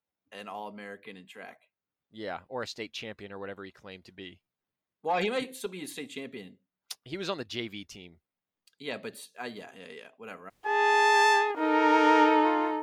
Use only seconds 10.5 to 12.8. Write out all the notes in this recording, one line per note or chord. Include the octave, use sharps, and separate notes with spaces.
G#4 A5
D#4 A4 A#4
F4